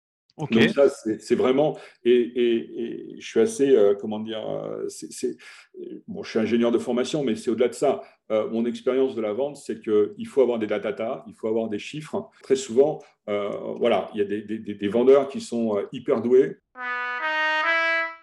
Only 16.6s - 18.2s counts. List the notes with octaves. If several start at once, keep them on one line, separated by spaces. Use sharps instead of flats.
B3
D#4
E4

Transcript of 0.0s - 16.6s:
Okay. Donc ça, c'est vraiment, et, et, et, je suis assez, euh, comment dire, c'est, bon, je suis ingénieur de formation, mais c'est au-delà de ça. Euh, mon expérience de la vente, c'est qu'il faut avoir des data, il faut avoir des chiffres. Très souvent, euh, voilà, il y a des, des, des, vendeurs qui sont hyper doués,